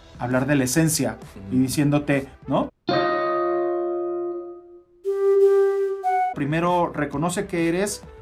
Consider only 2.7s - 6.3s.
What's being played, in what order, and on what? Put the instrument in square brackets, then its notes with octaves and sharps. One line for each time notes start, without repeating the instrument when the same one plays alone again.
[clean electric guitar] F4 C#5 D#5
[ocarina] G4
G4
F#5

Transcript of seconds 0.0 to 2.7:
hablar de la esencia y diciéndote, ¿no?